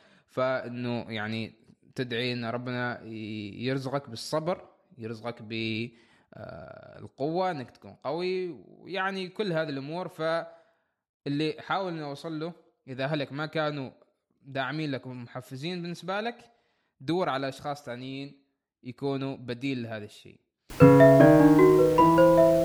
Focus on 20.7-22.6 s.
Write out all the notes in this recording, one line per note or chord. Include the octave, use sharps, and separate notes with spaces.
C#3 B4
E5
D#3 D5
D4
F#4
B4
E3 B5
C5
E5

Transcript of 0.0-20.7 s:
فإنه يعني تدعي إن ربنا يرزقك بالصبر يرزقك بالقوه إنك تكون قوي. ويعني كل هذه الأمور. فاللي حاول انه أوصل له إذا أهلك ما كانوا داعمين لك ومحفزين بالنسبة لك دور على أشخاص ثانيين يكونوا بديل لهذا الشيء.